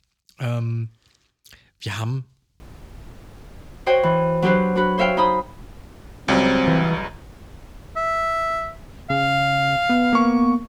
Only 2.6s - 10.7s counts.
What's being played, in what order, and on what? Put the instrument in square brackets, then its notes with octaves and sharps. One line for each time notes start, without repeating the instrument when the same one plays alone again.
[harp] F#4 C5 C#5 D#5 G5
E3
F#3 D4 G4 B4 C5
D4 F#4 B4
C5 C#5 E5 F5 G5
D#4 C5 B5 D#6
[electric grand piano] C#2 F#3 G3 [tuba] C4
[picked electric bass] E3
[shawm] E5
[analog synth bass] C#3 [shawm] F5
[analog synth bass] B3
[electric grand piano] A#3 C#6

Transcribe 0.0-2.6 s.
ähm, wir haben,